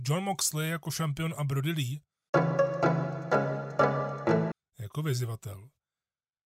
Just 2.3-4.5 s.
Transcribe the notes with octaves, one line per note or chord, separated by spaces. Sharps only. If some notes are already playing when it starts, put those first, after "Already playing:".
C#3 E3 B3 C#5
C#5
C#3 E3 B3 E5
C#3 G#3 B3
C#3 G#3 B3 D5
A2 E3 A3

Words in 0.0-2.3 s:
John Moxley jako šampion a Brody Lee